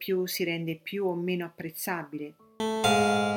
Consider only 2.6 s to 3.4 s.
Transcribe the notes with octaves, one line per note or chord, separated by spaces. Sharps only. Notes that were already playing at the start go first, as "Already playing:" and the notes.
Already playing: A3
G#2 F5